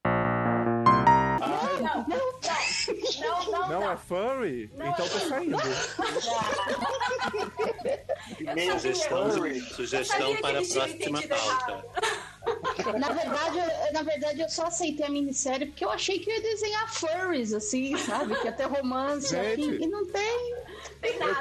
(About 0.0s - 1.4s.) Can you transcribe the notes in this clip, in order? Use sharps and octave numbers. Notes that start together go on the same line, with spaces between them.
A#1
A#1
A#2
A#2
C2 C6
C2 A#5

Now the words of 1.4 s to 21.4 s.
Não, não, não, não, é furry? Então é tô saindo. E-mail, sugestão, sugestão para a próxima pauta. Na verdade, eu, na verdade, eu só aceitei a minissérie porque eu achei que eu ia desenhar furries, assim, sabe? Que ia ter romance, Gente. assim, e não tem. Tem Eu nada.